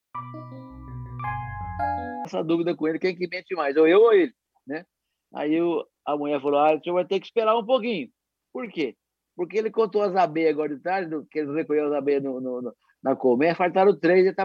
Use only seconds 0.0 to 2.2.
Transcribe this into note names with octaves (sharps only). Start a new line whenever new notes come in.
B2 B5 D6
D#4
C4
B1
B2
B2
D6
G1 G#5 C6
G1
F2
D4 F5 G#5
B3